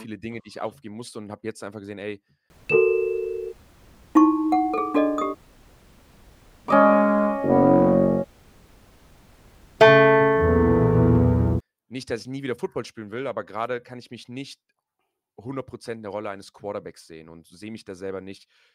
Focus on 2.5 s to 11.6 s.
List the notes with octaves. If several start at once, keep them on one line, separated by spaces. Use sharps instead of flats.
F#4 A4 A#4 E7
D#4 E4 F#4 A5 C#6
F#5
G#4 A4
D4 F#4 A4 D5 D#5
G4 D#6
G#3 C#4 D#5 D6
F#1 B3
C#3 A3
B1 E2 A#2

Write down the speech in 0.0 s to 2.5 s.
viele Dinge, die ich aufgeben musste und habe jetzt einfach gesehen, ey,